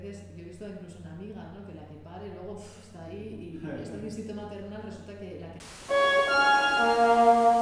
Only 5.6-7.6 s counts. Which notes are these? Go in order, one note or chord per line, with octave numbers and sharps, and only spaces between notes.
C#5
G#5 F6
A#3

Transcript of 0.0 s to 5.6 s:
veces, yo he visto incluso una amiga ¿no? que la que pare luego está ahí y este instinto maternal resulta que la que